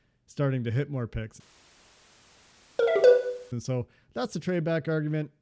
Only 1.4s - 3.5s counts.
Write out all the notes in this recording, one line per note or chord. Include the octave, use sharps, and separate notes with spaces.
A#4
E5
G4
B4